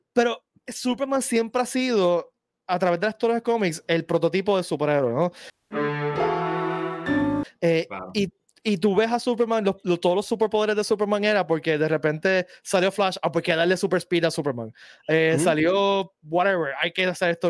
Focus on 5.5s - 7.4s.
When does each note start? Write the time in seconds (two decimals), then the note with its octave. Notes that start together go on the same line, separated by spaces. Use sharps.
5.73 D3
6.16 E3 F#4 G#4 A4 F5
7.06 G#1 C#4 D4 A6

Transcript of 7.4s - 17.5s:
Eh, y, y tú ves a Superman, los- los- todos los superpoderes de Superman era porque de repente salió Flash, ah, porque darle super speed a Superman. Eh. Salió whatever, hay que hacer esto.